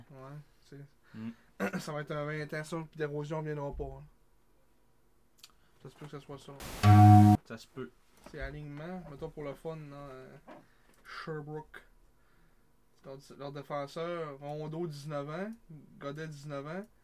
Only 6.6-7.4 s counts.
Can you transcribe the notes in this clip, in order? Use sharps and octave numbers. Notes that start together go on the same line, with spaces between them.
G#2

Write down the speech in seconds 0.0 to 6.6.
Ouais, c'est. Mm. ça va être un 20 ans, ça, puis d'érosion viendra pas. hein. Ça se peut que ce soit ça.